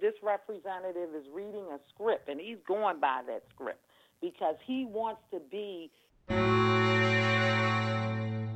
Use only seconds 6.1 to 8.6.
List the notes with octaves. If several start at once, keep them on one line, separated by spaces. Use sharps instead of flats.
A2 F#3 C4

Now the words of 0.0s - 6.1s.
This representative is reading a script and he's going by that script because he wants to be